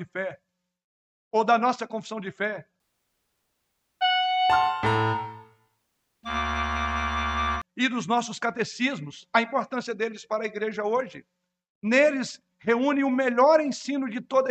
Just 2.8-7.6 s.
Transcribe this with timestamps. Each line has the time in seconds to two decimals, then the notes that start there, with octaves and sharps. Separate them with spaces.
4.01 F#5
4.50 A5 C6 F6
4.83 A2 A4 A#5
6.25 D2 A#3 D6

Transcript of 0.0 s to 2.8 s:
de fé, ou da nossa confissão de fé,